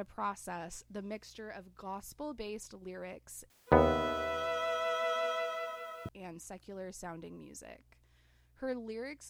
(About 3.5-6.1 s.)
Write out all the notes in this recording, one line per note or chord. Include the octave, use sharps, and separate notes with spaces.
D#2 B3 B4 E5